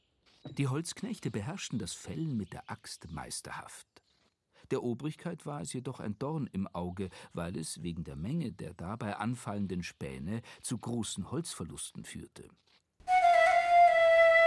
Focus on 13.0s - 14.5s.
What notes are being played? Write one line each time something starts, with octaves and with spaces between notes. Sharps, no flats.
F#5
F5
E5
F#5
F5
E5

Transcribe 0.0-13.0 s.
Die Holzknechte beherrschten das Fällen mit der Axt meisterhaft. Der Obrigkeit war es jedoch ein Dorn im Auge, weil es wegen der Menge der dabei anfallenden Späne zu großen Holzverlusten führte.